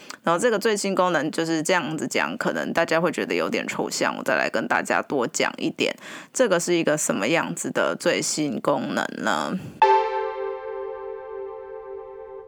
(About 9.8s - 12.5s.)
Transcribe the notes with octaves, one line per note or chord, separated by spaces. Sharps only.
G4 A4 C5 A5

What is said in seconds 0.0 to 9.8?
然后这个最新功能就是这样子讲，可能大家会觉得有点抽象，我再来跟大家多讲一点，这个是一个什么样子的最新功能呢？